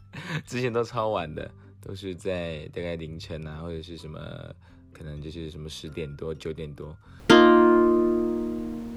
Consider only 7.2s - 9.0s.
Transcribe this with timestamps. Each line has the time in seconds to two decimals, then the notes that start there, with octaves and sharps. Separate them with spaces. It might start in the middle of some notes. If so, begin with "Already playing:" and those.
7.30 A#3 D#4 F4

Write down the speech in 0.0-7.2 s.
之前都超晚的，都是在大概凌晨啊，或者是什么，可能就是什么十点多九点多。